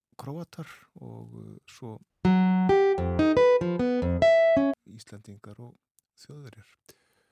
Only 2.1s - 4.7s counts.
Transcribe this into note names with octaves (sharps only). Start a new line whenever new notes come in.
F#3
G4
F2
D#4
B4
F3
B3
F2
E5
C#4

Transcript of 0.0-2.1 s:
Kroatar og uh, svo